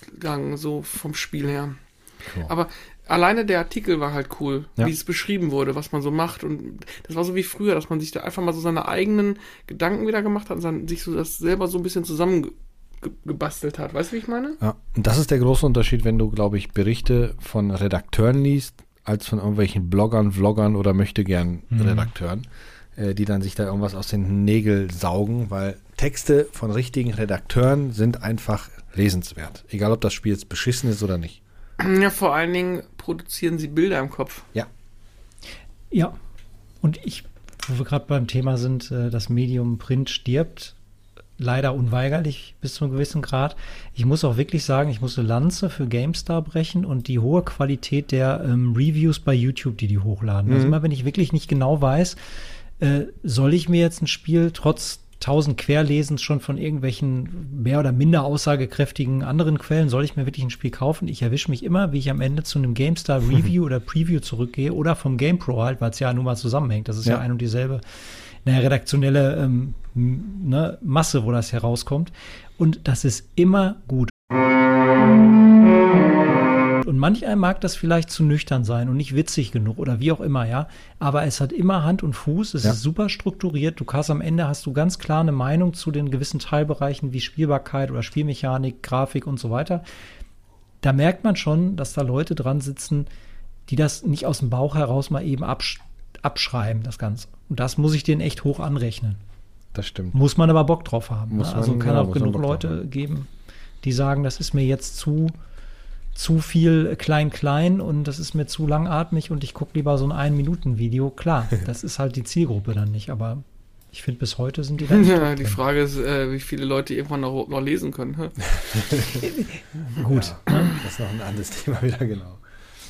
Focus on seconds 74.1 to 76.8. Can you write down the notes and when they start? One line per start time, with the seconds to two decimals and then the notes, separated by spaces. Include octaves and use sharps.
74.32 C3
74.98 A3
75.30 A3
75.63 F#3
75.95 D#3
76.28 C3